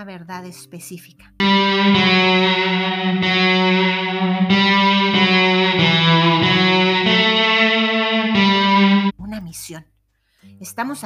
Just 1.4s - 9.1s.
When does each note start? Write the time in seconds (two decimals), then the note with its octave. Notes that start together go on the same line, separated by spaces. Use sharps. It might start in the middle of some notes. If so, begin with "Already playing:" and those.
Already playing: G3
1.95 F#3
3.23 F#3
4.50 G3
5.14 F#3
5.79 E3
6.43 F#3
7.06 A3
8.35 G3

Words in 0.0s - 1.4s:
verdad específica,